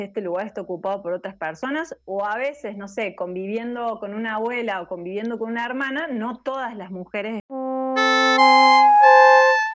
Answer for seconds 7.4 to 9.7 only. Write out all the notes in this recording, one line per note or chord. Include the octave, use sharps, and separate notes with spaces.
C4
A4
G#5 C6
C5 A5